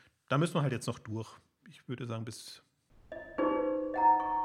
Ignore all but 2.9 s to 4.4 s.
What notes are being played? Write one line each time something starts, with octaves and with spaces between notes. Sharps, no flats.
D#5
D#4 G4 G#4 B4 C5 D5
D#5 F#5 A#5
C#6